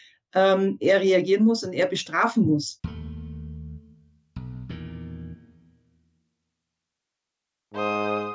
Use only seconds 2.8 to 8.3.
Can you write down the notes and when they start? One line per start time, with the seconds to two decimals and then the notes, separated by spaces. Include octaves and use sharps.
2.84 D#2 A3
4.36 B1
4.69 E2 A#2 D#3
7.74 G#2 C5 D#6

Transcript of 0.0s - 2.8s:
ähm, er reagieren muss und er bestrafen muss.